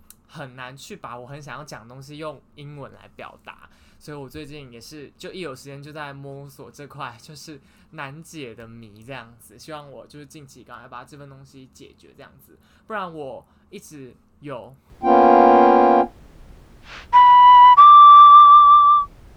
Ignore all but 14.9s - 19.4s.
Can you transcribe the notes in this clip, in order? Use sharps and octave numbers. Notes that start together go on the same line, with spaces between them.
A#3 B3 C#4 F4 G5
B5
D6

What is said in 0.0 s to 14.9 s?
很难去把我很想要讲的东西用英文来表达。所以我最近也是，就一有时间就在摸索这块就是难解的谜这样子。希望我就是近期赶快把这份东西解决这样子，不然我一直有